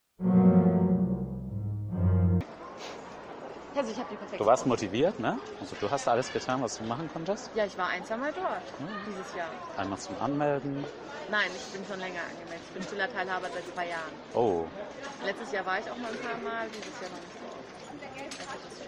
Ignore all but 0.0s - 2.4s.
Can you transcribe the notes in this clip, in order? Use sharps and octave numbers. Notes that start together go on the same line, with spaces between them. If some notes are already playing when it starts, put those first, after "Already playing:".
G2 B2 F3 F#3 A3 A#3
C2
G#2
F#2 A2 D#3 F3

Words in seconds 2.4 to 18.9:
Also ich habe die perfekte Du warst motiviert, ne? Also du hast alles getan, was du machen konntest. Ja, ich war ein, zwei Mal dort dieses Jahr. Einmal zum Anmelden. Nein, ich bin schon länger angemeldet. Ich bin stiller Teilhaber seit zwei Jahren. Oh, Letztes Jahr war ich auch mal ein paar Mal, dieses Jahr noch nicht so.